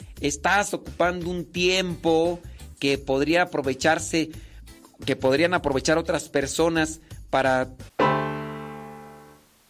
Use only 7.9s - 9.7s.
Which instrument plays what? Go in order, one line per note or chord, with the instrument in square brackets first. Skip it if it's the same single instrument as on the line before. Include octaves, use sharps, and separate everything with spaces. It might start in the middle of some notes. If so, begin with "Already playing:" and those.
[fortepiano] D2 A3 G4 C5 B5 E6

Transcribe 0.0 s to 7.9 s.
estás ocupando un tiempo que podría aprovecharse, que podrían aprovechar otras personas para